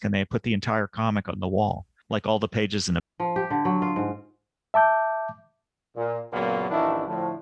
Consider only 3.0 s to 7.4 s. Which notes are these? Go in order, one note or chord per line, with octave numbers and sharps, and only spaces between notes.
F3
G4
D3
F#3
F4
G#2
E5 A5 D6 G6
A#2
F#2 A#2 C#3 F#3 A#3 B3
A1 F2 D#3 A3 D4 E4
A2 D3 F3